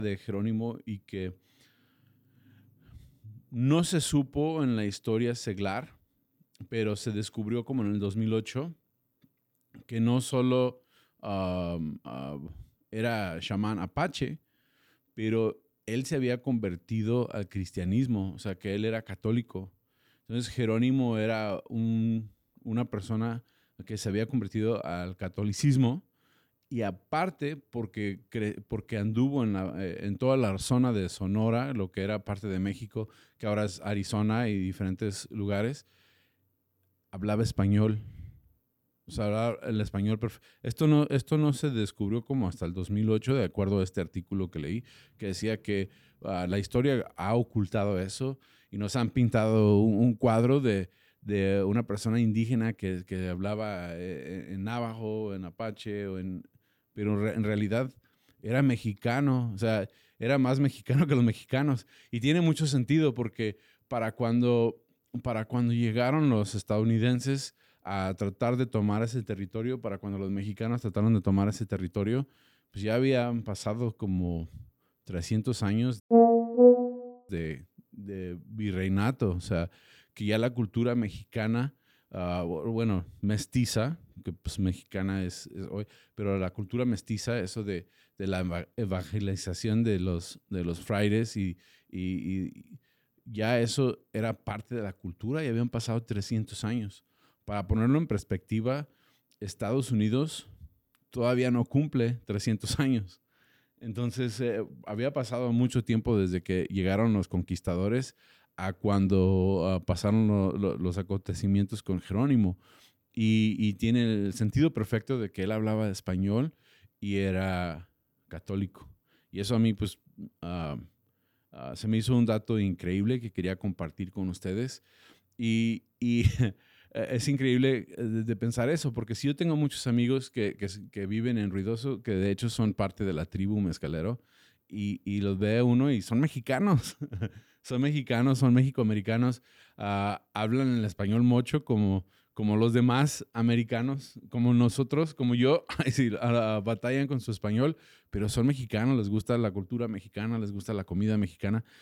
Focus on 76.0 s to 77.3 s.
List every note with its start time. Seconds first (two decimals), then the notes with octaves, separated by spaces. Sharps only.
76.11 A#3
76.57 B3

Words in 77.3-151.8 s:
de, virreinato, o sea, que ya la cultura mexicana, ah, bueno, mestiza, que pues mexicana es, hoy, pero la cultura mestiza, eso de, la evangelización de los, de los frailes y, y, ya eso era parte de la cultura y habían pasado 300 años. Para ponerlo en perspectiva, Estados Unidos todavía no cumple 300 años. Entonces, eh, había pasado mucho tiempo desde que llegaron los conquistadores a cuando ah, pasaron los acontecimientos con Jerónimo. Y, tiene el sentido perfecto de que él hablaba español y era católico. Y eso a mí, pues, ah, ah, se me hizo un dato increíble que quería compartir con ustedes. Y, y Eh, es increíble eh, de, pensar eso, porque si yo tengo muchos amigos que, que, viven en Ruidoso, que de hecho son parte de la tribu mezcalero, y, y los ve uno y son mexicanos, son mexicanos, son mexicoamericanos, uh, hablan el español mocho como, como los demás americanos, como nosotros, como yo, decir, batallan con su español, pero son mexicanos, les gusta la cultura mexicana, les gusta la comida mexicana,